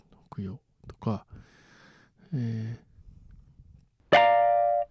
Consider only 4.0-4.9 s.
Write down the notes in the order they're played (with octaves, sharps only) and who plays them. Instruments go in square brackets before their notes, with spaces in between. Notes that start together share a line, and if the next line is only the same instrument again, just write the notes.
[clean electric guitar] D5 F5 F#5 A#5